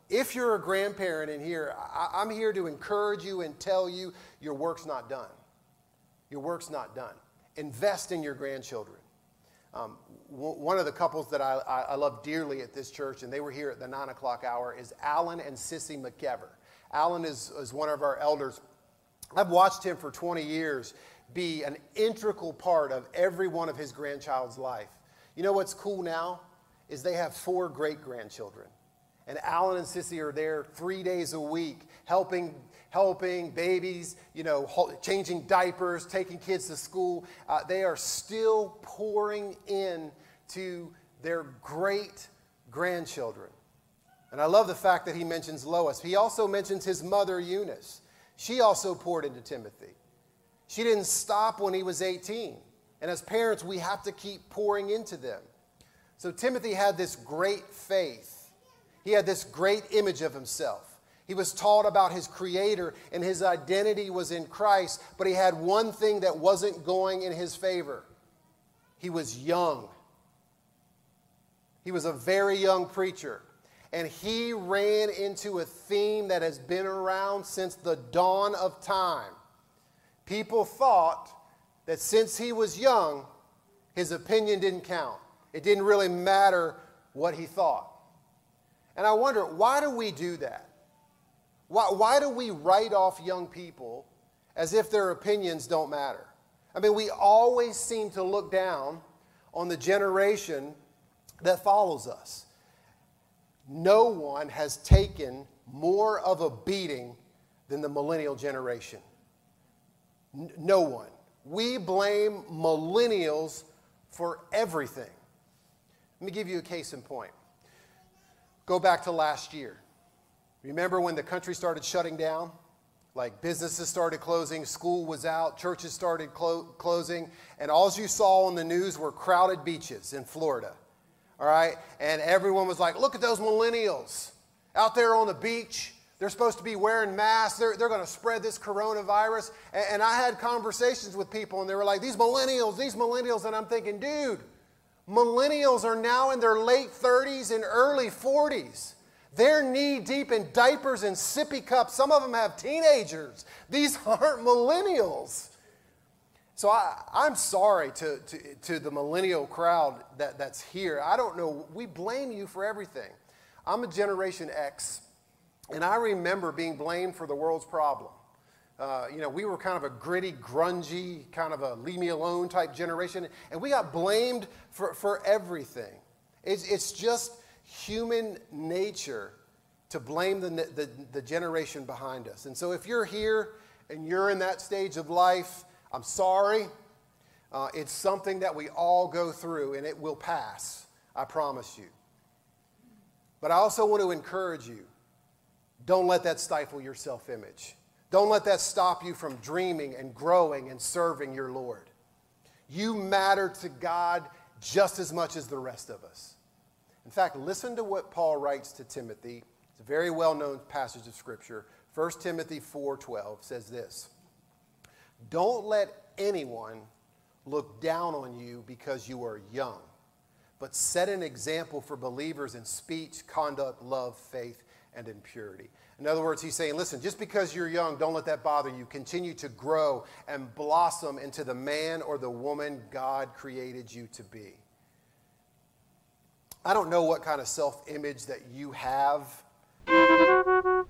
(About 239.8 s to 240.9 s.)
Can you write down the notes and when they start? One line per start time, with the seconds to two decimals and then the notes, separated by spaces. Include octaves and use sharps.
239.89 E4 C5
240.07 E4
240.18 E4
240.26 F#4
240.44 F#4
240.63 F#4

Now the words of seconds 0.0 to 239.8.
if you're a grandparent in here, I'm here to encourage you and tell you your work's not done. Your work's not done. Invest in your grandchildren. Um, one of the couples that I, I, love dearly at this church, and they were here at the nine o'clock hour, is Alan and Sissy McKever. Alan is, is one of our elders. I've watched him for 20 years be an integral part of every one of his grandchild's life. You know what's cool now? Is they have four great grandchildren. And Alan and Sissy are there three days a week, helping, helping babies, you know, changing diapers, taking kids to school. Uh, they are still pouring in to their great grandchildren. And I love the fact that he mentions Lois. He also mentions his mother, Eunice. She also poured into Timothy. She didn't stop when he was 18. And as parents, we have to keep pouring into them. So Timothy had this great faith he had this great image of himself. He was taught about his creator and his identity was in Christ, but he had one thing that wasn't going in his favor. He was young. He was a very young preacher. And he ran into a theme that has been around since the dawn of time. People thought that since he was young, his opinion didn't count. It didn't really matter what he thought. And I wonder, why do we do that? Why, why do we write off young people as if their opinions don't matter? I mean, we always seem to look down on the generation that follows us. No one has taken more of a beating than the millennial generation. N- no one. We blame millennials for everything. Let me give you a case in point. Go back to last year. Remember when the country started shutting down? Like businesses started closing, school was out, churches started clo- closing, and all you saw on the news were crowded beaches in Florida. All right? And everyone was like, look at those millennials out there on the beach. They're supposed to be wearing masks. They're, they're going to spread this coronavirus. And, and I had conversations with people, and they were like, these millennials, these millennials. And I'm thinking, dude, Millennials are now in their late 30s and early 40s. They're knee deep in diapers and sippy cups. Some of them have teenagers. These aren't millennials. So I, am sorry to, to, to, the millennial crowd that, that's here. I don't know. We blame you for everything. I'm a Generation X, and I remember being blamed for the world's problem. Uh, you know, we were kind of a gritty, grungy, kind of a leave me alone type generation, and we got blamed for, for everything. It's, it's just human nature to blame the, the, the generation behind us. And so if you're here and you're in that stage of life, I'm sorry. Uh, it's something that we all go through, and it will pass. I promise you. But I also want to encourage you don't let that stifle your self image. Don't let that stop you from dreaming and growing and serving your Lord. You matter to God just as much as the rest of us. In fact, listen to what Paul writes to Timothy. It's a very well-known passage of scripture. 1 Timothy 4:12 says this: "Don't let anyone look down on you because you are young, but set an example for believers in speech, conduct, love, faith, and in purity." In other words, he's saying, listen, just because you're young, don't let that bother you. Continue to grow and blossom into the man or the woman God created you to be. I don't know what kind of self image that you have